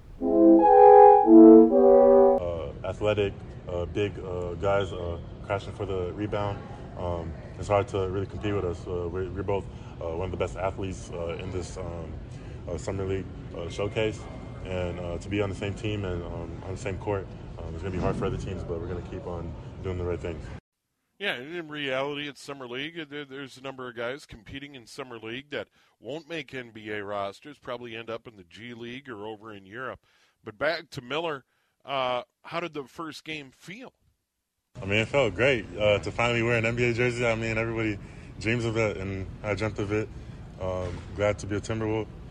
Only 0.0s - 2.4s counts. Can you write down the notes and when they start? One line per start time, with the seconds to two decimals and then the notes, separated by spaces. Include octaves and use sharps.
0.21 G#3 C4 E4
0.59 G#4 B4 G5 G#5
1.26 A#3 E4 A4
1.72 B3 G4 C#5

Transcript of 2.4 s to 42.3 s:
athletic, big guys crashing for the rebound. Um, it's hard to really compete with us. We're, we're, both one of the best athletes in this um, summer league showcase, and to be on the same team and um, on the same court um, it's going to be hard for other teams, but we're going to keep on doing the right things. Yeah, in reality, it's summer league. There's a number of guys competing in summer league that won't make NBA rosters, probably end up in the G League or over in Europe. But back to Miller, uh, how did the first game feel? I mean, it felt great uh, to finally wear an NBA jersey. I mean, everybody dreams of it, and I dreamt of it. Um, glad to be a Timberwolf,